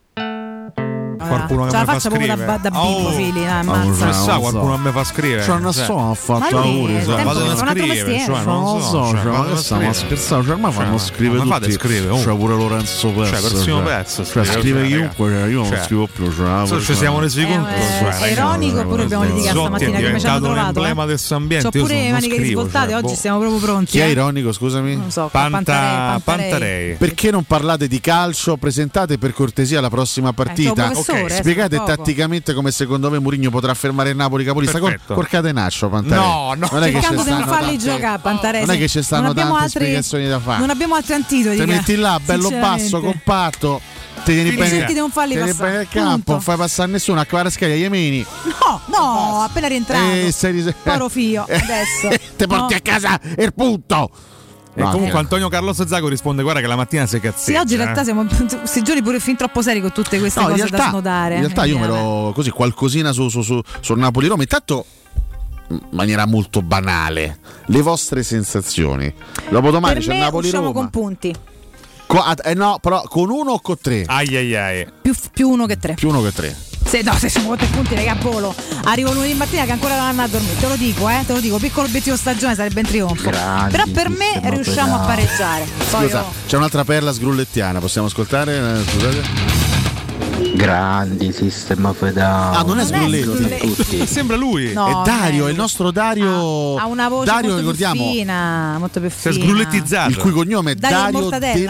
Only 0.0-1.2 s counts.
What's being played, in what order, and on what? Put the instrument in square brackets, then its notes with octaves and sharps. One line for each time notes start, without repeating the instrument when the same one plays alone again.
[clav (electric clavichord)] A3 F#5
[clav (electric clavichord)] C3 [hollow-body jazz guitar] A3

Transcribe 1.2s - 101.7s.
Qualcuno che ce la faccia proprio da, bimbo, oh fili, ah, ammazza. Non sa, qualcuno mi fa scrivere. Cioè, non so, cioè, ha fatto auguri. Eh, Vado a scrivere, cioè, cioè, non so, cioè, ma che stiamo a scherzare, cioè, ma fanno scrivere tutti. scrivere, oh. cioè pure Lorenzo Pezzo. Cioè, persino Pezzo. Cioè, scrive chiunque, io non scrivo più. Ci siamo resi conto. Eh, è ironico, pure abbiamo litigato stamattina che mi ci hanno trovato. Eh. problema del ambiente. C'ho pure le maniche risvoltate, boh. oggi siamo proprio pronti. Chi è ironico, scusami? Non so, Pantarei. Perché non parlate di calcio? Presentate per cortesia la prossima partita. Spiegate tatticamente come secondo dove Mourinho potrà fermare il Napoli capolista col, col catenaccio Pantarelli. No, no, non è che cercando di non farli giocare Pantarelli. Non è che ci stanno tante altri, spiegazioni da fare. Non abbiamo altri antidoti. Ti eh, metti là bello basso, compatto ti tieni bene, cerchi non tieni bene il campo, non fai passare nessuno a Kvaratskhelia Iemini. No, no, appena rientrato. Eh, sei... Poro Fio, adesso. Ti porti no. a casa il punto. E comunque eh. Antonio Carlos Zago risponde: Guarda, che la mattina si cazzeggia. Sì, oggi in eh. realtà siamo si giuri pure fin troppo seri con tutte queste no, cose realtà, da snodare. In realtà, io me lo così qualcosina su, su, su, su Napoli-Roma. Intanto in maniera molto banale le vostre sensazioni. Dopo domani per c'è Napoli-Roma. con punti. Co- eh no, però con uno o con tre? Ai ai ai. Più, più uno che tre. Più uno che tre. Se, no, se sono tre punti, raga, a volo. Arrivo lunedì mattina che ancora non hanno a dormire. Te lo dico, eh, te lo dico. Piccolo obiettivo stagione sarebbe in trionfo. Grandi, Però per me riusciamo a pareggiare. Poi Scusa, io... c'è un'altra perla sgrullettiana. Possiamo ascoltare? Eh, scusate. Grandi sistema fedale. Ah, non è Sgrulletti. Sembra lui. No, è Dario, è il nostro Dario. Ha, ha una voce Dario, molto ricordiamo. Più fina, molto più fina. Si è sgrullettizzato. Il cui cognome è Dario, Dario Mortadella.